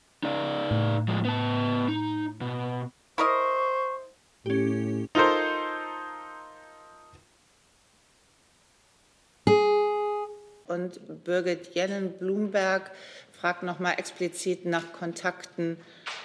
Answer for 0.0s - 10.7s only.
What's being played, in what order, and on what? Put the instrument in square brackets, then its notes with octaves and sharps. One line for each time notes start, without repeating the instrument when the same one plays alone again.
[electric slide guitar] D#4 G#4 D5
[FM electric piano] A2
[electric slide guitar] F3 G#3
B3 A5
D#4
B2
[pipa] E4 A#4 D#5 [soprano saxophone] C5 [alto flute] C#6
[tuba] A2 [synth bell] C#4 G4
[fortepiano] D#4 F4 A4 A#4 C5
[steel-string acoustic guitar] G#4